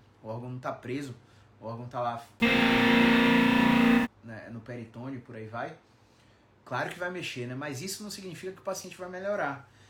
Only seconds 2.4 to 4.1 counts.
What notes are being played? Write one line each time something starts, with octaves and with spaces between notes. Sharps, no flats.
A#3 C4